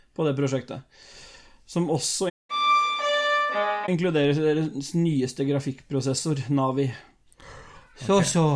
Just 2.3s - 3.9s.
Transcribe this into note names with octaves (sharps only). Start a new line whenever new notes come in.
D6
D5
G#3